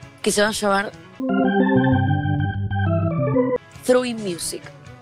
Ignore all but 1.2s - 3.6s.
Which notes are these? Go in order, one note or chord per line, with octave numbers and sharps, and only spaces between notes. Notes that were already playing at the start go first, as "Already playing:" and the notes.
Already playing: C4
G3 F5
G3 G5
C4 A5
C3 G5
A5
G2 G5
D3
G2
G2 G5
G2
G2 G5
E3 E5
E3
D5
C3
A4
C4 B4